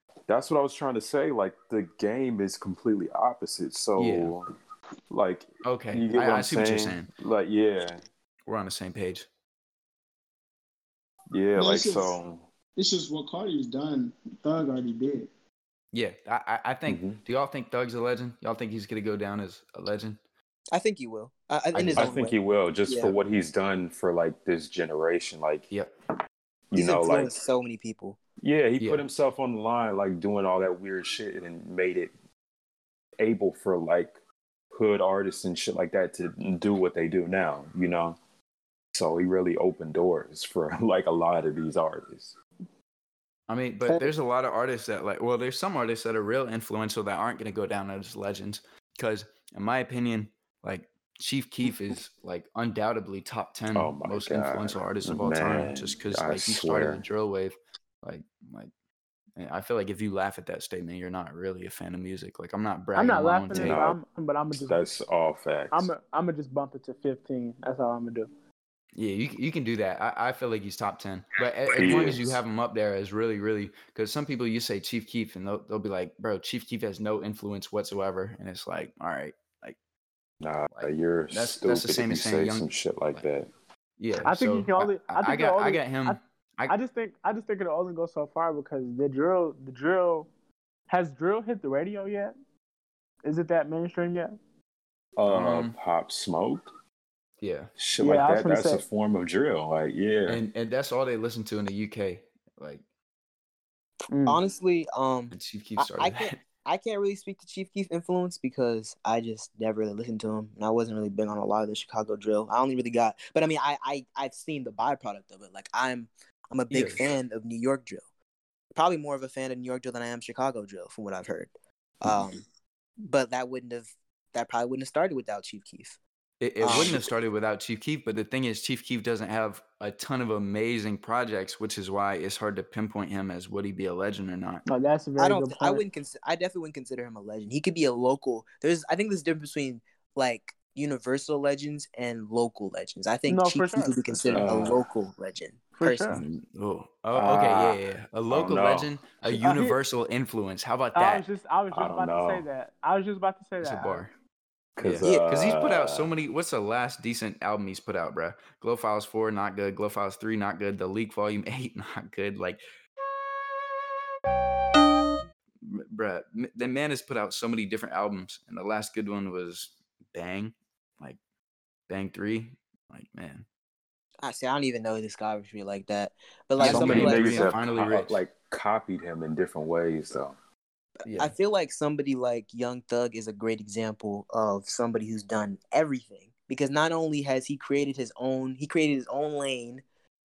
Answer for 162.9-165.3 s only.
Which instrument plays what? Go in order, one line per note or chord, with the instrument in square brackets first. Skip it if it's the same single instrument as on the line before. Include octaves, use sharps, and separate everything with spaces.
[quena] C#5
[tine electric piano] B1 C#5 [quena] G5
[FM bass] D4 [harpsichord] D#5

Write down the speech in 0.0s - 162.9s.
That's what I was trying to say. Like the game is completely opposite. So yeah. like okay, you get what I, I see saying? what you're saying. Like yeah, we're on the same page. Yeah, no, like it's so. It's just what Carti's done. Thug already did. Yeah, I, I think. Mm-hmm. Do y'all think Thug's a legend? Y'all think he's gonna go down as a legend? I think he will. Uh, I, I think way. he will, just yeah. for what he's done for like this generation. Like, yep. You he's know, like so many people. Yeah, he yeah. put himself on the line, like doing all that weird shit, and made it able for like hood artists and shit like that to do what they do now. You know. So he really opened doors for like a lot of these artists. I mean, but there's a lot of artists that like, well, there's some artists that are real influential that aren't going to go down as legends. Because, in my opinion, like Chief Keef is like undoubtedly top ten oh most God. influential artists of all Man, time, just because like he started the drill wave. Like, like I feel like if you laugh at that statement, you're not really a fan of music. Like I'm not bragging. I'm not laughing, at it, I'm, but I'm gonna just. That's all facts. I'm. A, I'm gonna just bump it to 15. That's all I'm gonna do. Yeah, you you can do that. I, I feel like he's top ten, but as, as long as you have him up there, is really, really, because some people you say Chief Keef and they'll they'll be like, bro, Chief Keef has no influence whatsoever, and it's like, all right, like, nah, like, you're that's that's the same as saying young, some shit like, like, that. Yeah, I think so you can only. I, I, I got only, I got him. I, I, just think I just think it'll only go so far because the drill the drill has drill hit the radio yet? Is it that mainstream yet? Uh, um, Pop Smoke. Yeah. Shit yeah, like that. That's say. a form of drill. Like, yeah. And and that's all they listen to in the UK. Like mm. honestly, um Chief Keef started I, I can't I can't really speak to Chief Keef influence because I just never really listened to him and I wasn't really big on a lot of the Chicago drill. I only really got but I mean I, I I've seen the byproduct of it. Like I'm I'm a big fan of New York drill. Probably more of a fan of New York drill than I am Chicago drill, from what I've heard. Um, but that wouldn't have that probably wouldn't have started without Chief Keef. It, it um, wouldn't have started without Chief Keef, but the thing is, Chief Keef doesn't have a ton of amazing projects, which is why it's hard to pinpoint him as would he be a legend or not. No, that's a very I don't. Good point. I wouldn't consider. I definitely wouldn't consider him a legend. He could be a local. There's. I think there's a difference between like universal legends and local legends. I think no, Chief Keef would be considered uh, a local legend. Personally. Sure. Oh, oh, okay, yeah, yeah. A local legend, a universal influence. How about that? I was just, I was just about know. to say that. I was just about to say it's that. a bar. Cause, yeah, because uh, he's put out so uh, many. What's the last decent album he's put out, bro? GloFiles Four, not good. GloFiles Three, not good. The Leek Volume Eight, not good. Like,